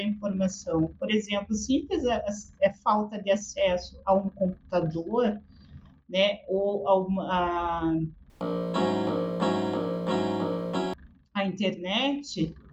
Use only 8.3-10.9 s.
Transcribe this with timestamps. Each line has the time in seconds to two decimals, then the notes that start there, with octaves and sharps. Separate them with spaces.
8.41 A#1
8.74 G#2 F#3 C#4 E4
9.07 A#1
9.40 G#2 F#3 C#4 E4
9.74 A#1
10.07 G#2 F#3 C#4 E4
10.40 A#1
10.74 F#3 C#4 E4